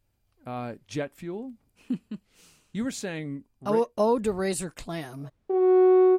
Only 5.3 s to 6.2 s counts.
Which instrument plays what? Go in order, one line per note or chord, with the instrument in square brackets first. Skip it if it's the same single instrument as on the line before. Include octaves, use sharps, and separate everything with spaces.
[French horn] F#4